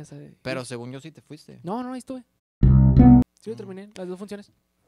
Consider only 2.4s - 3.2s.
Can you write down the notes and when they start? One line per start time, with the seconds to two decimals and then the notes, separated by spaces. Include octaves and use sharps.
2.63 C2
2.96 C2 B3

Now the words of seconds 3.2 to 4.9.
Sí, lo Mm. terminé, las dos funciones.